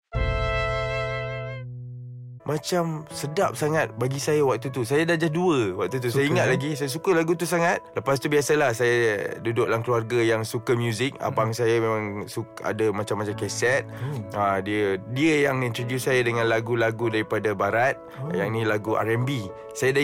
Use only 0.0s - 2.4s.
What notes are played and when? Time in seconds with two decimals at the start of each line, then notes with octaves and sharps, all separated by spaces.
0.15 F1 A#1 B2 A4 C5 E5